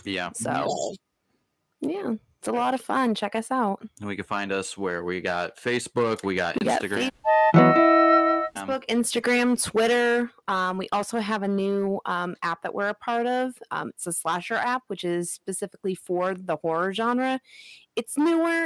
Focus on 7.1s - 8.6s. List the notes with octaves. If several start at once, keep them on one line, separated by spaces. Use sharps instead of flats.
D#5 A5
E3 F#3 B3 D#5 F#5 E6
E4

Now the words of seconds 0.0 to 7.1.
Yeah. So, yeah, it's a lot of fun. Check us out. And we can find us where we got Facebook, we got We got Instagram.